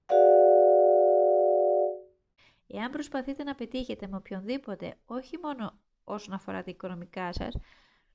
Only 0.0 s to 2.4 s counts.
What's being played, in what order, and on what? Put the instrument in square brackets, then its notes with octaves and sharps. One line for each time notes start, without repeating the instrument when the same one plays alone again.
[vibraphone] F#4 G#4 B4 D5 F5 F#5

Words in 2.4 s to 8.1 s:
Εάν προσπαθείτε να πετύχετε με οποιονδήποτε, όχι μόνο όσον αφορά τα οικονομικά σας,